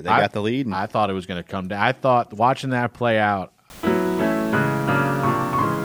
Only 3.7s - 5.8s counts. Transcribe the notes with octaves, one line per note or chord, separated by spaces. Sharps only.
F#3 B3 E4
E3 A3 C#4 E4
C#3 E3 G#3 F#6
C#3 F#3 A#3 D4 F6
C3 F3 A#3 D4 C#6
C#6
C#3 E3 G#3 C6